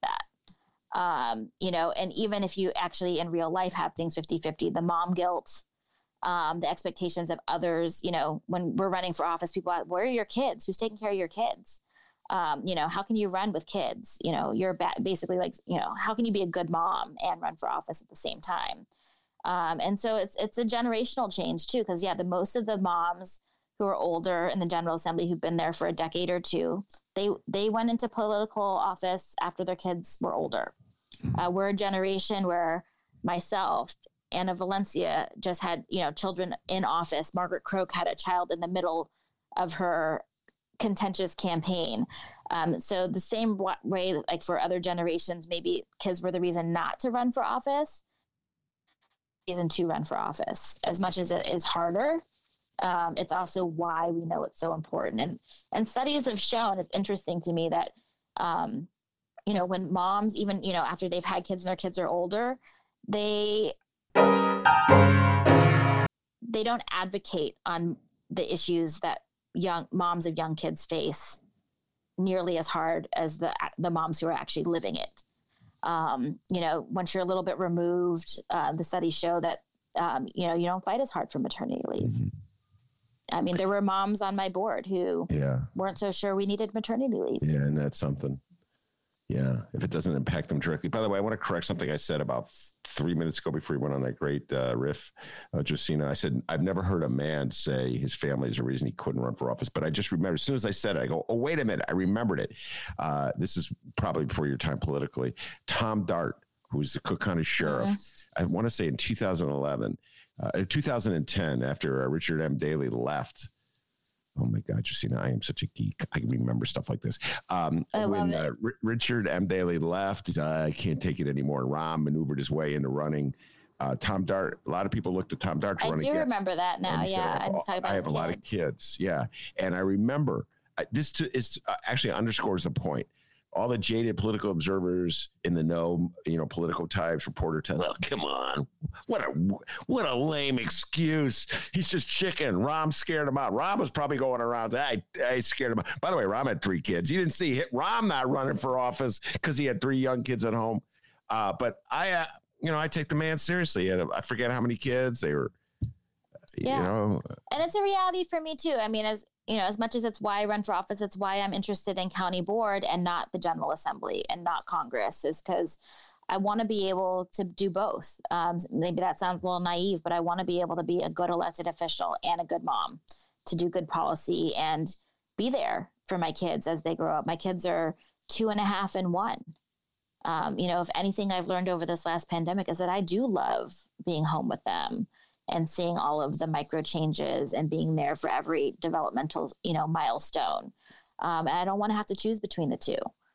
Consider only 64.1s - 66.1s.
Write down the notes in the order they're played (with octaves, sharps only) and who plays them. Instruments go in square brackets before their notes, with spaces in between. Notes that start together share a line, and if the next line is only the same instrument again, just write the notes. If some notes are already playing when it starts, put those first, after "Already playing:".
[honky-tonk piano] G3 C#4 A#4 B4 D#5
G5 A5 A#5 D#6 F6 G6
G2 C#3 C5 C7
A1 D#2 C#3 F3 D#4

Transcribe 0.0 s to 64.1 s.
that. Um, you know, and even if you actually in real life have things 50-50, the mom guilt, um, the expectations of others, you know, when we're running for office, people are, where are your kids? Who's taking care of your kids? Um, you know, how can you run with kids? You know, you're ba- basically like, you know, how can you be a good mom and run for office at the same time? Um, and so it's it's a generational change too, because yeah, the most of the moms who are older in the General Assembly who've been there for a decade or two, they they went into political office after their kids were older. Uh, we're a generation where myself, Anna Valencia, just had you know children in office. Margaret Croke had a child in the middle of her contentious campaign. Um, so the same way, like for other generations, maybe kids were the reason not to run for office. Reason to run for office, as much as it is harder, um, it's also why we know it's so important. And and studies have shown it's interesting to me that um, you know when moms even you know after they've had kids and their kids are older, they